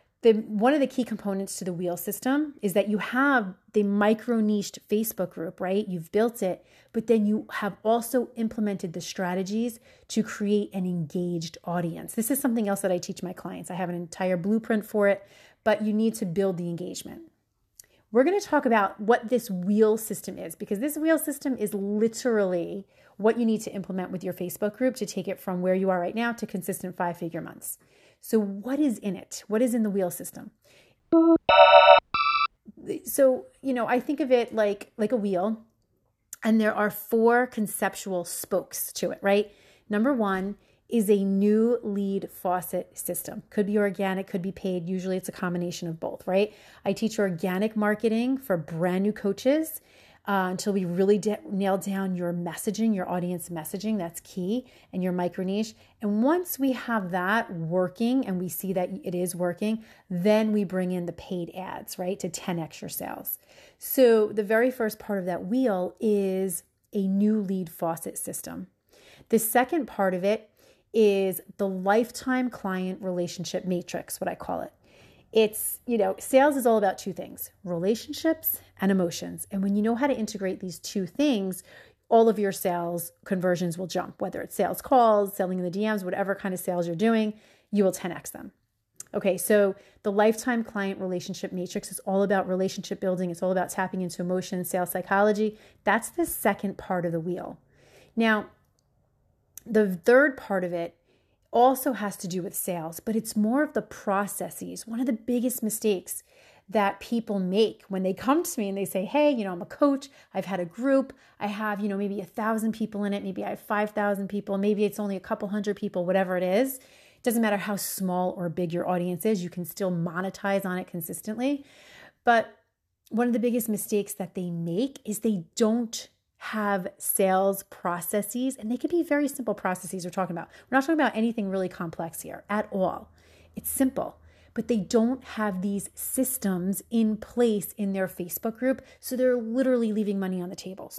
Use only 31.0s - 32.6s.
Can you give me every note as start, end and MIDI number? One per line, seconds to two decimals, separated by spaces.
31.13 31.36 64
31.49 31.98 74
31.49 31.98 76
31.49 31.98 78
31.49 31.98 82
31.49 31.98 88
32.14 32.46 86
32.14 32.46 88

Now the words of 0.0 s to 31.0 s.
the one of the key components to the wheel system is that you have the micro niched Facebook group, right? You've built it, but then you have also implemented the strategies to create an engaged audience. This is something else that I teach my clients. I have an entire blueprint for it, but you need to build the engagement. We're going to talk about what this wheel system is because this wheel system is literally what you need to implement with your Facebook group to take it from where you are right now to consistent five figure months. So, what is in it? What is in the wheel system?